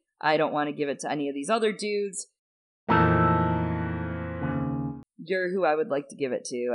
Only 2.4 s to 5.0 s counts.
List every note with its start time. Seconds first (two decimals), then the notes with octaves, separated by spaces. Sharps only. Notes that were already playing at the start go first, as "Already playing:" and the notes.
2.89 F2 A#2 E3 A3 D#4 A4
4.42 D#2 C#3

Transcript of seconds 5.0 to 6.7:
You're who I would like to give it to.